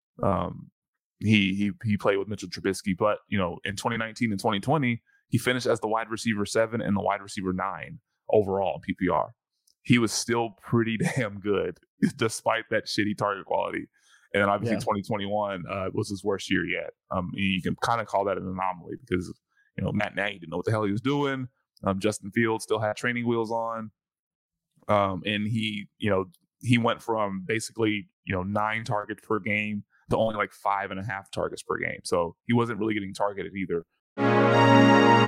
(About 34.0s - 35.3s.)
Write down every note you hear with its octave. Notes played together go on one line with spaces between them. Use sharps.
A#2 G#3 C#4
A#5